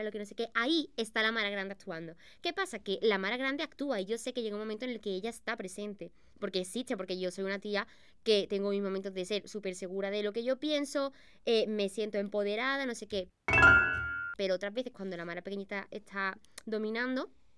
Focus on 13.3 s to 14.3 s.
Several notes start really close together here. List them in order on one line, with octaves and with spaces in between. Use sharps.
C#7 E7 G#6 F6 F#6